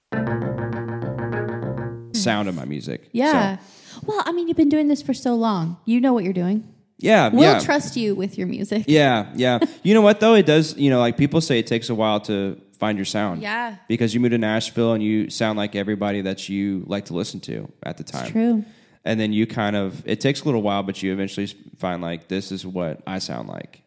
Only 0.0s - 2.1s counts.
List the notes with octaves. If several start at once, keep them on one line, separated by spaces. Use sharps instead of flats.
C2 A3
A#2
C2
A#2
A#2
A#2
C2
A#2
A#2 G#3
A#2
C2
A#2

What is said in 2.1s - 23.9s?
sound of my music. Yeah. So, Well, I mean, you've been doing this for so long. You know what you're doing. yeah. We'll yeah. trust you with your music. Yeah, yeah. you know what though? It does. You know, like people say, it takes a while to find your sound. Yeah. Because you moved to Nashville and you sound like everybody that you like to listen to at the time. True. And then you kind of it takes a little while, but you eventually find like this is what I sound like.